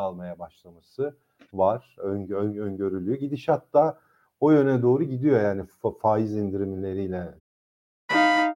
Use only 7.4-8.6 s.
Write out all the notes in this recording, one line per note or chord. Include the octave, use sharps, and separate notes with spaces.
D#4 F5 B5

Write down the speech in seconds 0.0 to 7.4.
almaya başlaması var. Öngö, ön, öngörülüyor. Gidişat da o yöne doğru gidiyor yani fa- faiz indirimleriyle